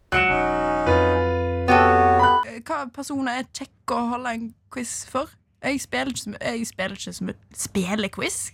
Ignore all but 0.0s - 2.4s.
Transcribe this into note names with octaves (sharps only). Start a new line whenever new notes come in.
C#2 F#3 F#6 C#7 E7
E1 C#4 D#4
F2 F4 B4
B3 F#4 G4 A4 C#5
B5 F#6